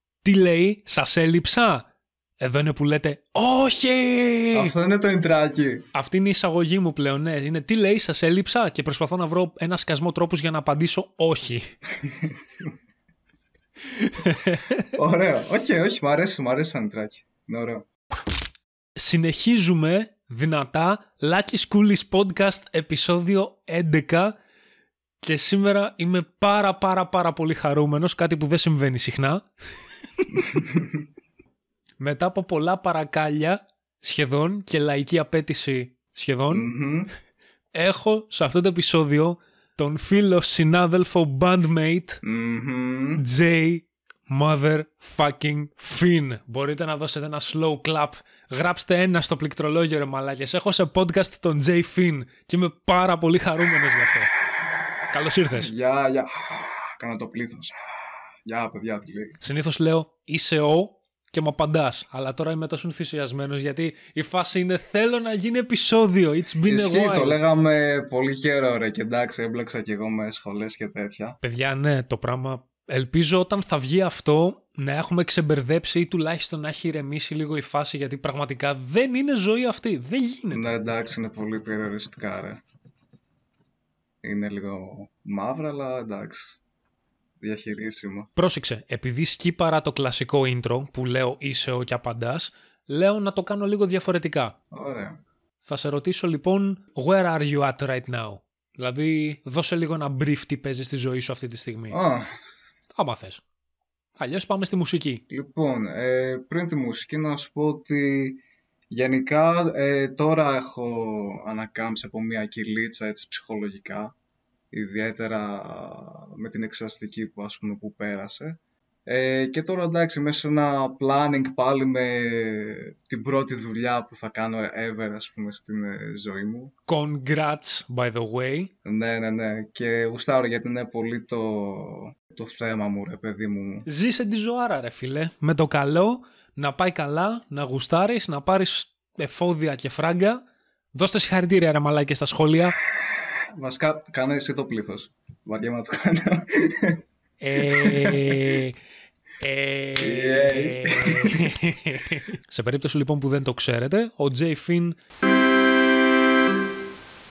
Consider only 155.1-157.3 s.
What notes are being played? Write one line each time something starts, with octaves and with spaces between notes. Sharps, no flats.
G3 C4 E4 G4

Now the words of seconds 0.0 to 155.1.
τι λέει, σας έλειψα. Εδώ είναι που λέτε Όχι! Αυτό είναι το ιντράκι. Αυτή είναι η εισαγωγή μου πλέον, ναι. Είναι τι λέει, σας έλειψα και προσπαθώ να βρω ένα σκασμό τρόπους για να απαντήσω όχι. Ωραίο. Οκ, όχι, μου αρέσει, μου αρέσει σαν ιντράκι. Είναι ωραίο. Συνεχίζουμε δυνατά Lakis Koulis Podcast επεισόδιο 11 και σήμερα είμαι πάρα πάρα πάρα πολύ χαρούμενος, κάτι που δεν συμβαίνει συχνά. Μετά από πολλά παρακάλια σχεδόν και λαϊκή απέτηση σχεδόν, Μμμ. έχω σε αυτό το επεισόδιο τον φίλο συνάδελφο bandmate Μμμ. J motherfucking Finn. Μπορείτε να δώσετε ένα slow clap. Γράψτε ένα στο πληκτρολόγιο ρε μαλάκες. Έχω σε podcast τον J Finn και είμαι πάρα πολύ χαρούμενος γι' αυτό. Καλώς ήρθες. Γεια, γεια. Κάνα το πλήθος. Γεια, παιδιά, τι λέει. Συνήθως λέω είσαι ο και μου απαντάς. Αλλά τώρα είμαι τόσο ενθουσιασμένος γιατί η φάση είναι θέλω να γίνει επεισόδιο. It's been a Ισχύει, το while. λέγαμε πολύ καιρό ρε και εντάξει έμπλεξα και εγώ με σχολές και τέτοια. Παιδιά, ναι, το πράγμα. Ελπίζω όταν θα βγει αυτό να έχουμε ξεμπερδέψει ή τουλάχιστον να έχει ηρεμήσει λίγο η φάση γιατί πραγματικά δεν είναι ζωή αυτή. Δεν γίνεται. Ναι εντάξει είναι πολύ περιοριστικά ρε. Είναι λίγο μαύρα αλλά εντάξει. Διαχειρίσιμο. Πρόσεξε, επειδή σκύπαρα το κλασικό intro που λέω είσαι ο και απαντάς, λέω να το κάνω λίγο διαφορετικά. Ωραία. Θα σε ρωτήσω λοιπόν, where are you at right now? Δηλαδή, δώσε λίγο ένα brief τι παίζεις στη ζωή σου αυτή τη στιγμή. Α, Άμα θες. Αλλιώς πάμε στη μουσική. λοιπόν, ε, πριν τη μουσική να σου πω ότι γενικά ε, τώρα έχω ανακάμψει από μια κυλίτσα έτσι ψυχολογικά. Ιδιαίτερα με την εξαστική που ας πούμε που πέρασε. Ε, και τώρα εντάξει μέσα σε ένα planning πάλι με την πρώτη δουλειά που θα κάνω ever ας πούμε στην ε, ζωή μου. Congrats, by the way. Ναι, ναι, ναι. Και γουστάρω γιατί είναι πολύ το, το θέμα μου, ρε παιδί μου. Ζήσε τη ζωάρα ρε φίλε. Με το καλό, να πάει καλά, να γουστάρεις, να πάρεις εφόδια και φράγκα. Δώστε συγχαρητήρια ρε μαλάκες στα σχόλια. Βασικά, κάνε εσύ το πλήθος. Βαριέμαι να το κάνω. Ε, ε, Σε περίπτωση λοιπόν που δεν το ξέρετε, ο Jay Finn